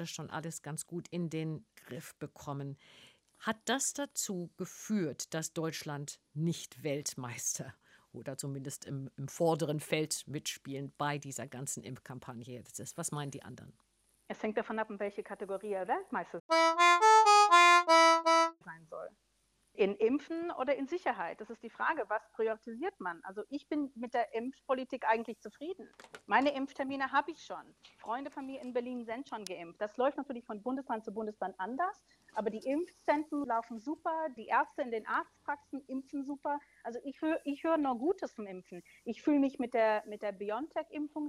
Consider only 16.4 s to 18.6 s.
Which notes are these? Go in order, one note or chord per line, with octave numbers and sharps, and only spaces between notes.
E4
F4
A4
G#4
F4
E4
E4